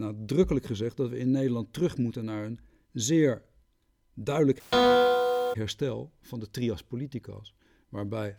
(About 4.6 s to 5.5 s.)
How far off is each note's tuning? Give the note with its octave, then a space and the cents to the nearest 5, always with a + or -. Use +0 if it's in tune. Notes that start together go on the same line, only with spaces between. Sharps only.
B3 +0 F4 +0